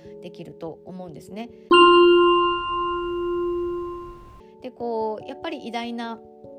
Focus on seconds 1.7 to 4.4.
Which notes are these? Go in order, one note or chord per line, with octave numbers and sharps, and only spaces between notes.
F4 C6 F6 F7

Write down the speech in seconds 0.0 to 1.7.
できると思うんですね。